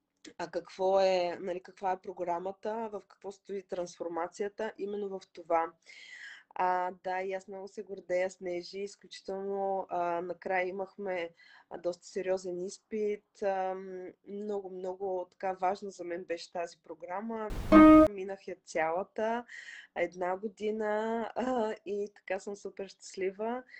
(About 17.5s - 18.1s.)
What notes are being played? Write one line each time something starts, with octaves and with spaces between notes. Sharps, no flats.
D#4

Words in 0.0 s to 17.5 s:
а какво е, нали, каква е програмата, в какво стои трансформацията, именно в това. А, да, и аз много се гордея с Нежи. Изключително а, накрая имахме а, доста сериозен изпит. А, много, много така важно за мен беше тази програма.